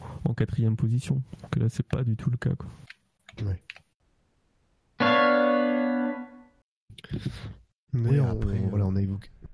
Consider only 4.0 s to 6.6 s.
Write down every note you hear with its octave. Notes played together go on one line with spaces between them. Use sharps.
B3 D4 C#5 F5